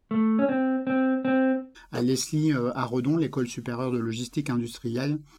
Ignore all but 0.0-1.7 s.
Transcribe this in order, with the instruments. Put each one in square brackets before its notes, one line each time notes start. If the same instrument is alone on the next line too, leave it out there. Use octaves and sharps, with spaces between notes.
[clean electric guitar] A3
C#4
C4
C4
C4